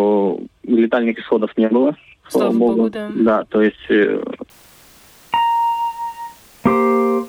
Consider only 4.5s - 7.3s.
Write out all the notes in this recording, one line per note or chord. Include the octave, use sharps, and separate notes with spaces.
A#5
A#3 G4 C5